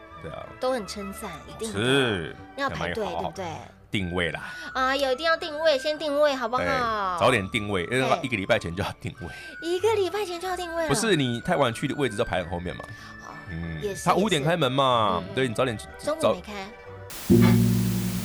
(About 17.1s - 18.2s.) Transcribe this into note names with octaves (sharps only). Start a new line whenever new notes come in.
A#1 A#2 F#3